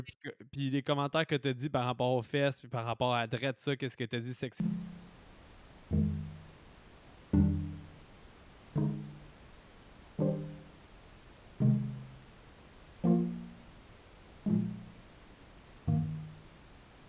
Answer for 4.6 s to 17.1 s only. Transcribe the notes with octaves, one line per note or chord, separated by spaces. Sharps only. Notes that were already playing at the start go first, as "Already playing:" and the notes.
Already playing: D3 F3 G#3
F2 D#3 G#3
F2 D#3 G3 D4
D3 G#3 D#4
D#3 G3 D4 G4 C5
C3 D#3 G#3
F3 A#3 F4
A#2 F3 G#3
G2 D#3 A#3